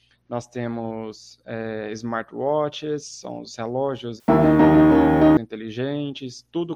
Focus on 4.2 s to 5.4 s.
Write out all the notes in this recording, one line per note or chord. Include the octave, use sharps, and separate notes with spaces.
D#2 E4
D#4
D#2 D#4
D#4
D#3 C#4
D#4